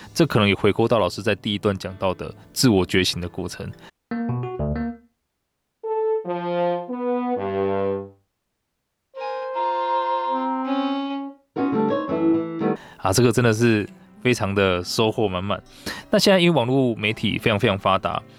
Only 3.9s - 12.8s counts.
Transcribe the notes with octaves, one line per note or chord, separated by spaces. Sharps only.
A#3
B2
F#4
D2
A#3
A4
F3
B3
G2
A#4 C5 G#5
F4 A#5
C4
C#4
B3 C#4 D#4 F4 F#4 A#4
D3 G3 A3
D#4 C5 C#5
F#2 E3 A3 E4
E3
D#3 G3 A3 B3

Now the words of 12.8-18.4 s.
啊，这个真的是。非常的收获满满。那现在因为网络媒体非常非常发达，